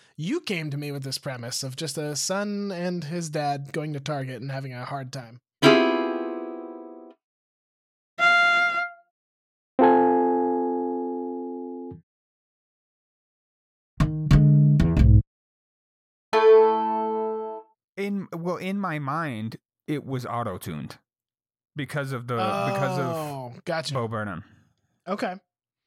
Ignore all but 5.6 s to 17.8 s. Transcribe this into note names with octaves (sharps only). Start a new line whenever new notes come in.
B3 C4 E4 F4 G4 G#4
F5
C4 F4 A4 G#5
D#3
D3 G#3
E2
B1 G#2
A3 E4 A4 A5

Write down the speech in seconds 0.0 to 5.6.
You came to me with this premise of just a son and his dad going to Target and having a hard time.